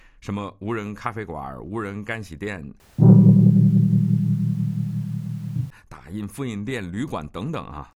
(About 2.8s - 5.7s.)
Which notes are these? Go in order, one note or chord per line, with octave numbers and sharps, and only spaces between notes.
A#2 D#3 F#3 G3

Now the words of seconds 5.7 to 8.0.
打印复印店、旅馆等等啊。